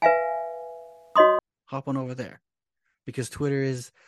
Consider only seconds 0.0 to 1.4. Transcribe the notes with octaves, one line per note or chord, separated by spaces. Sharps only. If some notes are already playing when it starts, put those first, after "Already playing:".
B4 E5 F5 G#5
F#4 C#5 D#5 C6 D#6